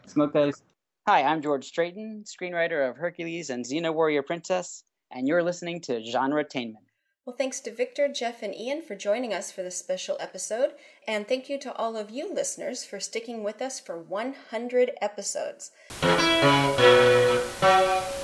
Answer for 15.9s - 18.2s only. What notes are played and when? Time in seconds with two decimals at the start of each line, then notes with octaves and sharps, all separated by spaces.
16.02 E2
16.18 E4
16.42 C#3
16.78 A#2
17.62 F#3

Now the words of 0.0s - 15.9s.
Smoke guys. Hi, I'm George Strayton, screenwriter of Hercules and Xena Warrior Princess, and you're listening to Genre Entertainment. Well, thanks to Victor, Jeff, and Ian for joining us for this special episode. And thank you to all of you listeners for sticking with us for 100 episodes.